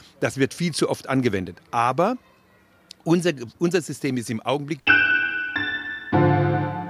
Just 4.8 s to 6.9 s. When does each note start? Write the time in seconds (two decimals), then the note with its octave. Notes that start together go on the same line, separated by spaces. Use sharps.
4.87 F#6 G6 D7 E7 F#7
5.56 A6
6.12 G#2 D3 F3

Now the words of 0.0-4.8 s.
Das wird viel zu oft angewendet. Aber unser, unser System ist im Augenblick